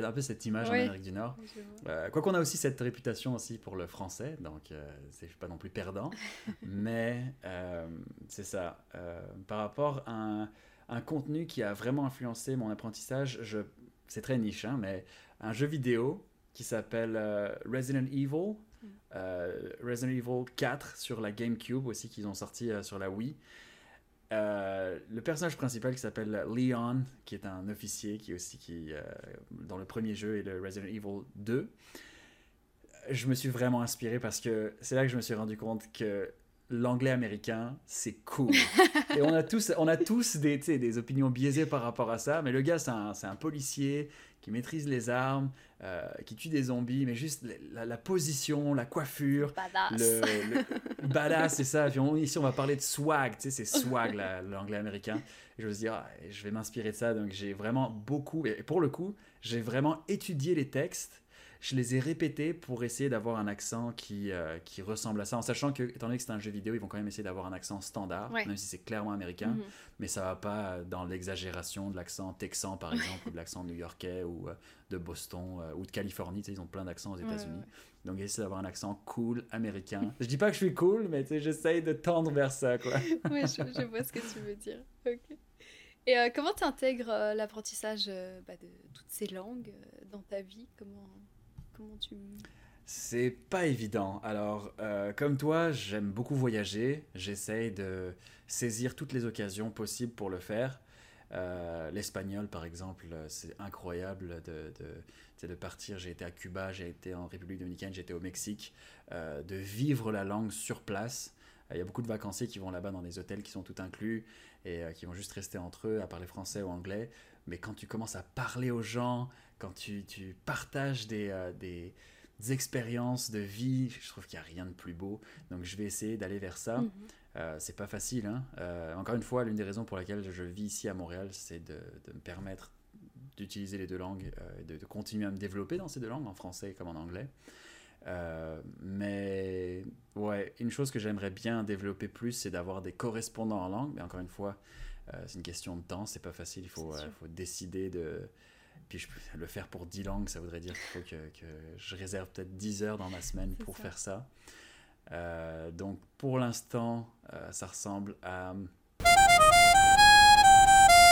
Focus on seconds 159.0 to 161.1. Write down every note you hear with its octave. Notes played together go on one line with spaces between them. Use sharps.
F5
G5
F5
D#5
F5
G5
G#5
G#5
G5
G5
F5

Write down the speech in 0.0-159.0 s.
a un peu cette image en Amérique du Nord. Euh, quoi qu'on a aussi cette réputation aussi pour le français, donc euh, c'est pas non plus perdant. mais euh, c'est ça. par rapport à un, un, contenu qui a vraiment influencé mon apprentissage, je, c'est très niche, hein, mais un jeu vidéo qui s'appelle Resident Evil. Mm. Resident Evil 4 sur la GameCube aussi qu'ils ont sorti sur la Wii. Euh, le personnage principal qui s'appelle Leon, qui est un officier qui aussi qui euh, dans le premier jeu et le Resident Evil 2. Je me suis vraiment inspiré parce que c'est là que je me suis rendu compte que l'anglais américain, c'est cool. et on a tous, on a tous des, des opinions biaisées par rapport à ça, mais le gars, c'est un, un, policier qui maîtrise les armes, euh, qui tue des zombies, mais juste la, position, la coiffure. Badass. Le, badass, c'est ça. Puis ici, on va parler de swag, tu sais, c'est swag, l'anglais américain. Et je me suis ah, je vais m'inspirer de ça. Donc j'ai vraiment beaucoup, et pour le coup, j'ai vraiment étudié les textes je les ai répétés pour essayer d'avoir un accent qui, euh, qui ressemble à ça, en sachant que, étant donné que c'est un jeu vidéo, ils vont quand même essayer d'avoir un accent standard, même si c'est clairement américain, mhm. mais ça va pas dans l'exagération de l'accent texan, par exemple, ou de l'accent new-yorkais, ou euh, de Boston, euh, ou de Californie, tu sais, ils ont plein d'accents aux États-Unis. Donc, essayer d'avoir un accent cool américain. je dis pas que je suis cool, mais j'essaye de tendre vers ça, quoi. oui, je, vois ce que tu veux dire. Ok. Et comment tu intègres l'apprentissage bah, de toutes ces langues dans ta vie? Comment Comment tu... C'est pas évident. Alors, euh, comme toi, j'aime beaucoup voyager. J'essaye de saisir toutes les occasions possibles pour le faire. Euh, l'espagnol, par exemple, c'est incroyable de, de, de partir. J'ai été à Cuba, j'ai été en République dominicaine, j'ai été au Mexique, euh, de vivre la langue sur place. Il y a beaucoup de vacanciers qui vont là-bas dans des hôtels qui sont tout inclus et qui vont juste rester entre eux à parler français ou anglais. Mais quand tu commences à parler aux gens, quand tu, tu partages des, euh, des, expériences de vie, je trouve qu'il n'y a rien de plus beau. Donc je vais essayer d'aller vers ça. Mhm. Euh, c'est pas facile. Hein. Euh, encore une fois, l'une des raisons pour laquelle je vis ici à Montréal, c'est de, de, me permettre d'utiliser les deux langues, de, de, continuer à me développer dans ces deux langues, en français comme en anglais. mais ouais, une chose que j'aimerais bien développer plus, c'est d'avoir des correspondants en langue. Mais encore une fois, c'est une question de temps, c'est pas facile. Il faut, faut décider de, puis je peux le faire pour 10 langues, ça voudrait dire qu'il faut que, que, je réserve peut-être 10 heures dans ma semaine pour faire ça. Euh, donc pour l'instant, euh, ça ressemble à